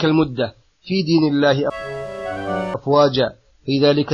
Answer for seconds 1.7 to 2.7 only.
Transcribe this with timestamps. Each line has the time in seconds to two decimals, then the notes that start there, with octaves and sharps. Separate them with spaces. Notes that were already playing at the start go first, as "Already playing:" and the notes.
Already playing: C#5 E5
1.82 C#3
2.03 G3
2.25 G2 F#5
2.36 G5
2.46 F#3 D5 F#5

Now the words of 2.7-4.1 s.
أفواجا في ذلك